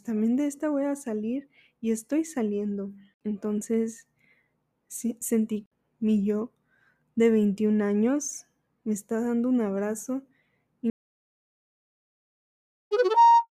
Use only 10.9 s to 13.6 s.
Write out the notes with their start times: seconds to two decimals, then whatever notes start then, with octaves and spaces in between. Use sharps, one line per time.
12.92 G#4
12.97 B4
13.03 F#4
13.09 A4
13.15 A#5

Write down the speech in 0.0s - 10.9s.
también de esta voy a salir y estoy saliendo. Entonces sentí mi yo de 21 años me está dando un abrazo y